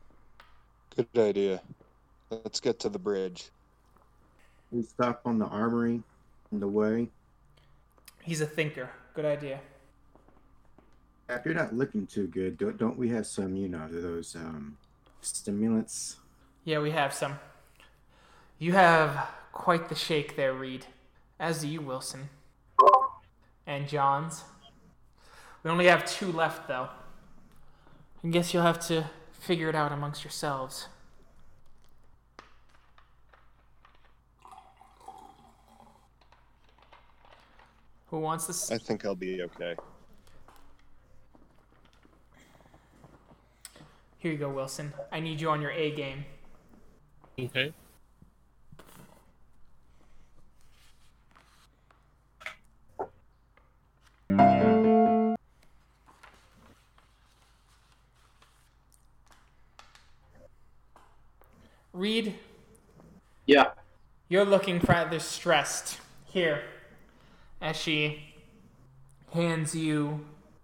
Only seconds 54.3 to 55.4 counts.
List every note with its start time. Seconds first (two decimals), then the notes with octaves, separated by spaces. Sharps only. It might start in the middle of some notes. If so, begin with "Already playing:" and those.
Already playing: G2
54.39 C2 F5
54.61 A3
54.84 A3
55.06 A3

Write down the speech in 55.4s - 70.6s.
Reed, Yeah. You're looking rather stressed. Here, as she hands you